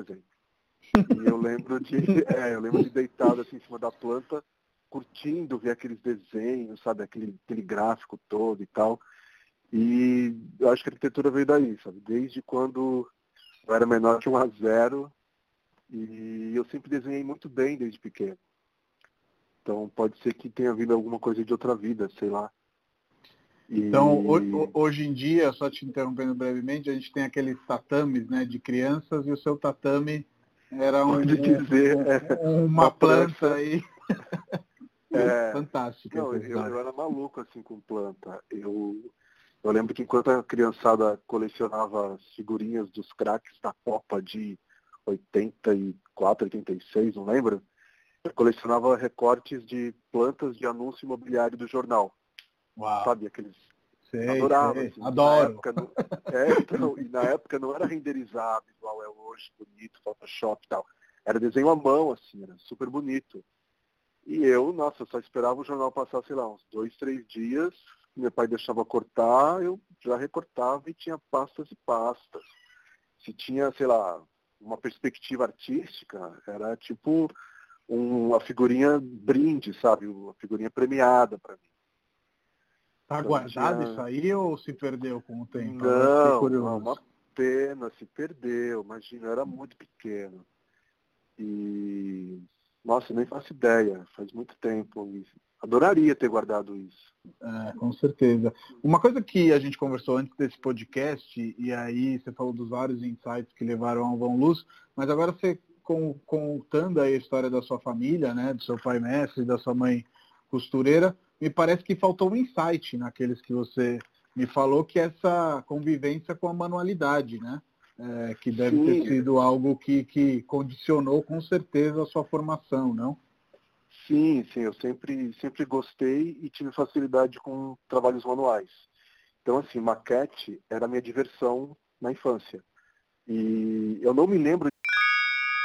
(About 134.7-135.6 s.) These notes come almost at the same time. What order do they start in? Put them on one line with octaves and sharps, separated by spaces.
D7 F#6 G#6 D#6 C#7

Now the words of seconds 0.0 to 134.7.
exemplo. E eu lembro de, é, eu lembro de deitado assim em cima da planta, curtindo ver aqueles desenhos, sabe, aquele, aquele gráfico todo e tal. E eu acho que a arquitetura veio daí, sabe? Desde quando eu era menor que um a zero e eu sempre desenhei muito bem desde pequeno. Então pode ser que tenha vindo alguma coisa de outra vida, sei lá. Então, hoje em dia, só te interrompendo brevemente, a gente tem aqueles tatames né, de crianças e o seu tatame era um, dizer, um, uma, uma planta, planta aí. É, Fantástico. Não, eu, eu, era maluco assim com planta. Eu, eu lembro que enquanto a criançada colecionava as figurinhas dos craques da Copa de 84, 86, não lembro? Eu colecionava recortes de plantas de anúncio imobiliário do jornal. Uau. Sabe, aqueles Sei, Adorava. Sei. Assim, Adoro. Época, não, é, então, e na época não era renderizado igual hoje, bonito, Photoshop e tal. Era desenho à mão, assim, era super bonito. E eu, nossa, só esperava o jornal passar, sei lá, uns dois, três dias. Meu pai deixava cortar, eu já recortava e tinha pastas e pastas. Se tinha, sei lá, uma perspectiva artística, era tipo um, uma figurinha brinde, sabe? Uma figurinha premiada para mim. Tá guardado isso aí ou se perdeu com o tempo? Não, não, uma pena, se perdeu. Imagina, era muito pequeno. E, nossa, nem faço ideia, faz muito tempo. Adoraria ter guardado isso. É, com certeza. Uma coisa que a gente conversou antes desse podcast, e aí você falou dos vários insights que levaram ao Vão Luz, mas agora você contando aí a história da sua família, né, do seu pai mestre, da sua mãe costureira, me parece que faltou um insight naqueles que você me falou, que essa convivência com a manualidade, né? É, que deve Sim. ter sido algo que, que condicionou com certeza a sua formação, não? Sim, sim, eu sempre, sempre gostei e tive facilidade com trabalhos manuais. Então, assim, maquete era a minha diversão na infância. E eu não me lembro